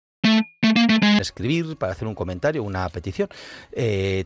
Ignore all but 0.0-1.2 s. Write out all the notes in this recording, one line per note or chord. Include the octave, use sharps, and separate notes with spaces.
A3
A3
A#3
A3
G#3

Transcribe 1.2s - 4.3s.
escribir para hacer un comentario, una petición. Eh,